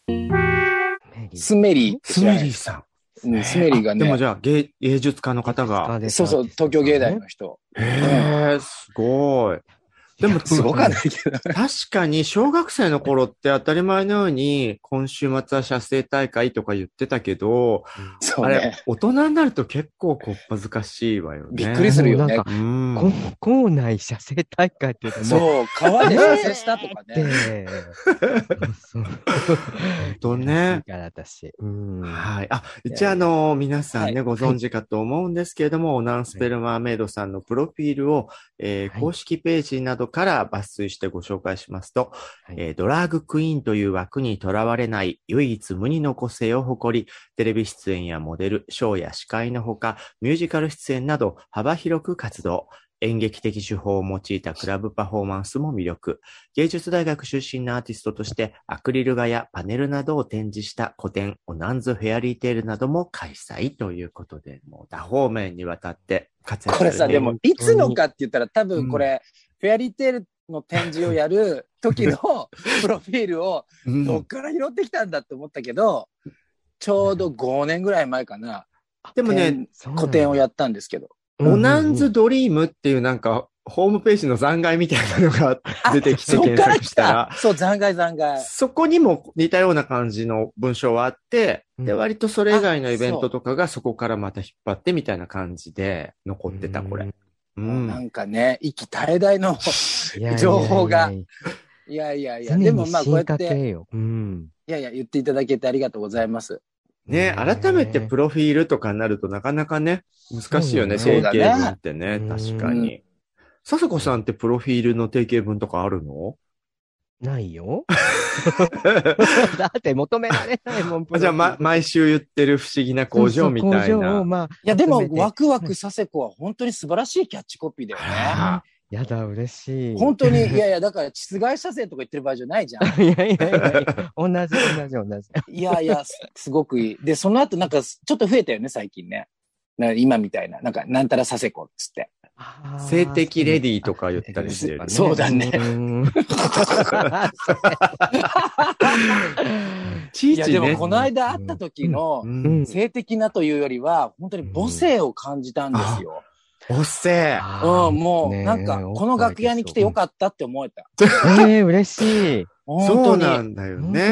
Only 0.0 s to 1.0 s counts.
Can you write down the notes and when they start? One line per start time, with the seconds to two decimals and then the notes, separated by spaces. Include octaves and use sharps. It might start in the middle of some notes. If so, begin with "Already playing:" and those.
0.08 F2 A#3 F4
0.30 E2 A2 E3 F#4 G4
0.69 D6